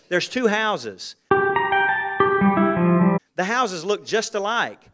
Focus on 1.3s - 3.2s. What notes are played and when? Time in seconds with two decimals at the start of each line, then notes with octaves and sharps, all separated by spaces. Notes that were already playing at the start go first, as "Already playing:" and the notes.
1.31 G4
1.56 A#5
1.72 G5
1.89 A5
2.20 G4
2.41 G3
2.57 E4
2.77 F3
3.01 G3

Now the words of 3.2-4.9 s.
The houses look just alike.